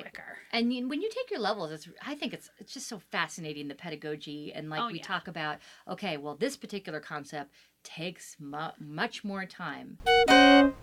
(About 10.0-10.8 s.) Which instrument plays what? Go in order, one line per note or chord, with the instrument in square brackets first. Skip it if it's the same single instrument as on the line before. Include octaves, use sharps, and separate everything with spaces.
[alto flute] A#4 [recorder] F#5
[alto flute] C#4 [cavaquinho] C5 D#5 [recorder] F#5